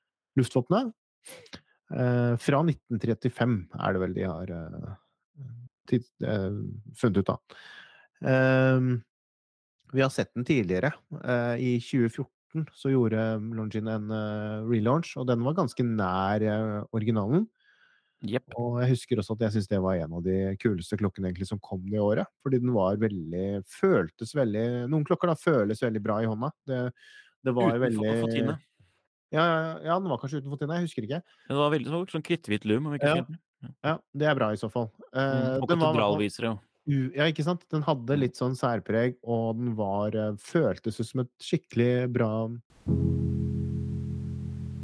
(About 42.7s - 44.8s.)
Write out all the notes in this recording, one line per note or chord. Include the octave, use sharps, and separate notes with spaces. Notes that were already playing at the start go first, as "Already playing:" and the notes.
F2 C3 E3 G#3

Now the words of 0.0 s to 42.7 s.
luftvåpenet. fra 1935 er det vel de har funnet ut, da. Vi har sett den tidligere, i 2014 2014 så gjorde Longin en uh, relaunch, og den var ganske nær uh, originalen. Yep. Og jeg husker også at jeg syns det var en av de kuleste klokkene egentlig som kom det året. Fordi den var veldig Føltes veldig Noen klokker da føles veldig bra i hånda. Det, det var utenfor veldig Utenfor Ja, ja, den var kanskje utenfor Tine. jeg husker ikke. Det var veldig sånn, kritthvit lum, om ikke ja. ja, det er bra i så fall. Uh, og katedralvisere, jo. Ja, ikke sant? Den hadde litt sånn særpreg, og den var eh, Føltes ut som et skikkelig bra